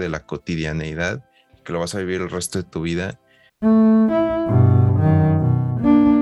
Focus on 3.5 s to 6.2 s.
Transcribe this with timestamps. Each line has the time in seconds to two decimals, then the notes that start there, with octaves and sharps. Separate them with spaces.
3.63 A3
4.12 E4
4.46 G2 B2
5.00 F#2 D#3
5.40 B2
5.81 A#3 D4